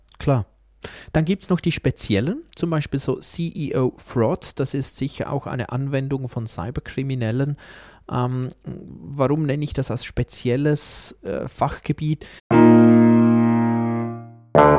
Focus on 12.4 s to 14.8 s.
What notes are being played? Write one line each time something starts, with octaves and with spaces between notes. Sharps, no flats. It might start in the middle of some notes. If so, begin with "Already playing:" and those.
A#2 A#3 D#4
D2 D3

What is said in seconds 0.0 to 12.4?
klar. Dann gibt es noch die speziellen, zum Beispiel so CEO Fraud, das ist sicher auch eine Anwendung von Cyberkriminellen. Ähm, warum nenne ich das als spezielles äh, Fachgebiet?